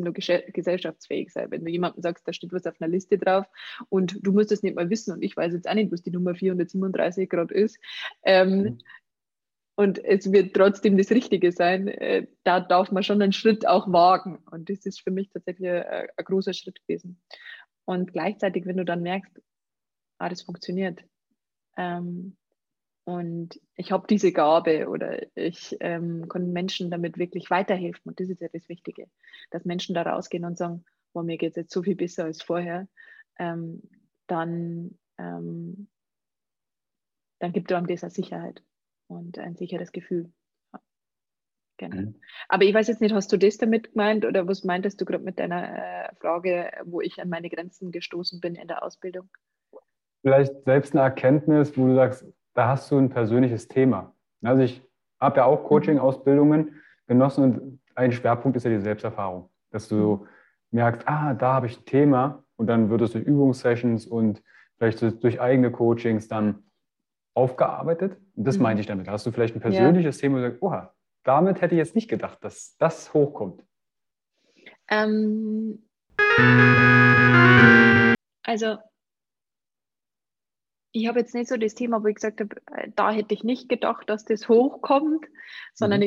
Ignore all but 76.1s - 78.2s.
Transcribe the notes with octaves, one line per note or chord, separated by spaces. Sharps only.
G#4
A#4
B2 A4
G#4
B2
B2
F4
F#4
A#2 G4
A#2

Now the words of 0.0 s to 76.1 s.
nur gesellschaftsfähig sein. Wenn du jemandem sagst, da steht was auf einer Liste drauf und du musst es nicht mal wissen und ich weiß jetzt auch nicht, was die Nummer 437 gerade ist, ähm, mhm und es wird trotzdem das Richtige sein, äh, da darf man schon einen Schritt auch wagen. Und das ist für mich tatsächlich ein, ein großer Schritt gewesen. Und gleichzeitig, wenn du dann merkst, ah, das funktioniert. Ähm, und ich habe diese Gabe oder ich ähm, kann Menschen damit wirklich weiterhelfen. Und das ist ja das Wichtige, dass Menschen da rausgehen und sagen, boah, mir geht es jetzt so viel besser als vorher. Ähm, dann, ähm, dann gibt einem das eine Sicherheit und ein sicheres Gefühl. Genau. Mhm. Aber ich weiß jetzt nicht, hast du das damit gemeint oder was meintest du gerade mit deiner äh, Frage, wo ich an meine Grenzen gestoßen bin in der Ausbildung? Vielleicht selbst eine Erkenntnis, wo du sagst, da hast du ein persönliches Thema. Also ich habe ja auch mhm. Coaching-Ausbildungen genossen und ein Schwerpunkt ist ja die Selbsterfahrung, dass du merkst, ah, da habe ich ein Thema und dann wird es durch Übungssessions und vielleicht durch eigene Coachings dann aufgearbeitet. Und das mhm. meinte ich damit. Hast du vielleicht ein persönliches ja. Thema, wo du sagst, oha, damit hätte ich jetzt nicht gedacht, dass das hochkommt? Ähm,